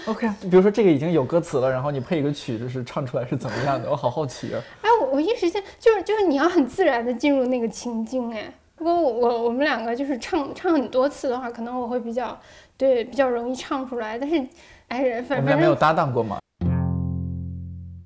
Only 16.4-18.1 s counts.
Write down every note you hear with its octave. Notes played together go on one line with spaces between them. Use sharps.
F2 C3